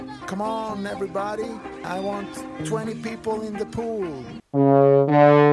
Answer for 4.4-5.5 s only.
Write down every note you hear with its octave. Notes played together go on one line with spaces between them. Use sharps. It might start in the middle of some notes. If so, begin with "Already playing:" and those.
C#3
D3